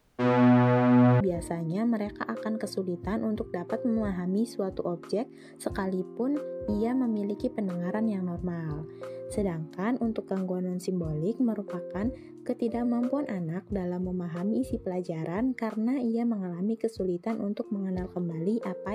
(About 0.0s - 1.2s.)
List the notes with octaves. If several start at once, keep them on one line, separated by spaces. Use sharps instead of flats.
B2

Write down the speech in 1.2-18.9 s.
biasanya mereka akan kesulitan untuk dapat memahami suatu objek sekalipun ia memiliki pendengaran yang normal. Sedangkan untuk gangguan non simbolik merupakan ketidakmampuan anak dalam memahami isi pelajaran karena ia mengalami kesulitan untuk mengenal kembali apa